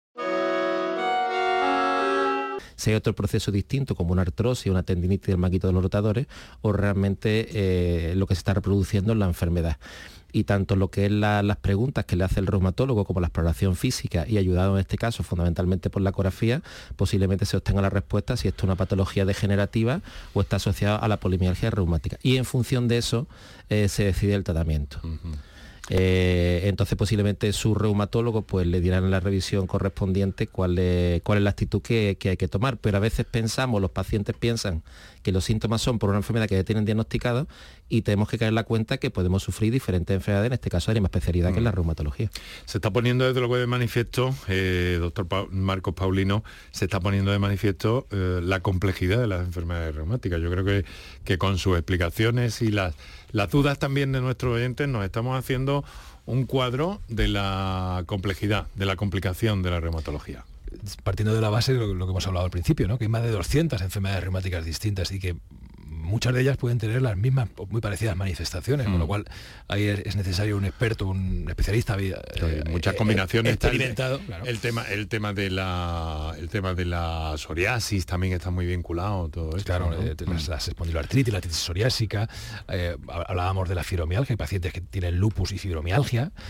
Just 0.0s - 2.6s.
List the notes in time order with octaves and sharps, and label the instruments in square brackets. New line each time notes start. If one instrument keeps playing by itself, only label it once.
[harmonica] F#3 B3 E4 [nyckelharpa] C#5 [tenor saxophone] D#5
[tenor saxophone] A#3 [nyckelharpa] F#5
[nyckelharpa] F#4 F5
[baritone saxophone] C#4 [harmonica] E6
[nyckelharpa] G4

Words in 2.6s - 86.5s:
si hay otro proceso distinto, como una artrosis, una tendinitis del maquito de los rotadores, o realmente eh, lo que se está reproduciendo en la enfermedad. Y tanto lo que es las preguntas que le hace el reumatólogo como la exploración física y ayudado en este caso fundamentalmente por la ecografía, posiblemente se obtenga la respuesta si esto es una patología degenerativa o está asociada a la polimialgia reumática. Y en función de eso eh, se decide el tratamiento. Eh, entonces posiblemente su reumatólogo pues le dirán en la revisión correspondiente cuál es, cuál es la actitud que, hay que tomar. Pero a veces pensamos, los pacientes piensan que los síntomas son por una enfermedad que ya tienen diagnosticado y tenemos que caer en la cuenta que podemos sufrir diferentes enfermedades, en este caso hay más especialidad que es la mm. reumatología. Se está poniendo desde luego de manifiesto, eh, doctor Marcos Paulino, se está poniendo de manifiesto eh, la complejidad de las enfermedades reumáticas. Yo creo que, que con sus explicaciones y las las dudas también de nuestros oyentes nos estamos haciendo un cuadro de la complejidad, de la complicación de la reumatología partiendo de la base de lo, que hemos hablado al principio, ¿no? que hay más de 200 enfermedades reumáticas distintas y que muchas de ellas pueden tener las mismas o muy parecidas manifestaciones, con lo mm. cual ahí es necesario un experto, un especialista. Eh, muchas combinaciones. experimentado. El, tema, el tema de la, el tema de la psoriasis también está muy vinculado todo esto. Claro, eh, las, mm. espondiloartritis, la artritis psoriásica. Eh, hablábamos de la fibromialgia, hay pacientes que tienen lupus y fibromialgia